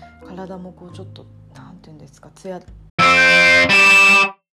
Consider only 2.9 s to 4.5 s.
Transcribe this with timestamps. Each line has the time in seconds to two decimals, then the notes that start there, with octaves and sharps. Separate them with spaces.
2.99 F2 C4 E6
3.17 G6
3.69 G3 G4 E7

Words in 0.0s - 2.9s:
体もこうちょっと何て言うんですか？つや